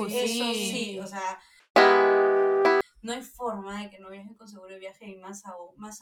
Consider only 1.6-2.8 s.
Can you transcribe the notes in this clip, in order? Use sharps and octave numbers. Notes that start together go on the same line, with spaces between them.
D#3 G#3 B3 E4 G4
B3 E4